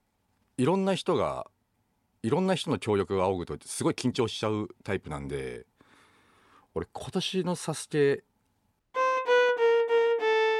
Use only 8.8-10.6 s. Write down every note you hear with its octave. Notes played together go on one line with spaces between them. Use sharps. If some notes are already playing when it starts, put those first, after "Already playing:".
C5
B4
A#4
A#4
A4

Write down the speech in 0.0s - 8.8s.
いろんな人がいろんな人の協力が仰ぐとすごい緊張しちゃうタイプなんで俺今年のサスケ